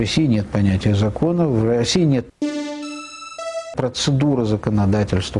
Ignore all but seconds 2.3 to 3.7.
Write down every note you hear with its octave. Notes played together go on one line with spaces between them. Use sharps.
D4
E6
E5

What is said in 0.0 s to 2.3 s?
России нет понятия закона, в России нет